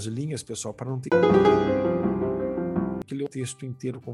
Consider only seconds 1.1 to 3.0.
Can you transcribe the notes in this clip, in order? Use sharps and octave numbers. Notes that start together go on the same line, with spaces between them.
F3 B4
G#4
C2 G4
C3 G#4
C4
F3
C2
C3
C4
F3
C2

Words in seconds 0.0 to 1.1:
linhas, pessoal, para não ter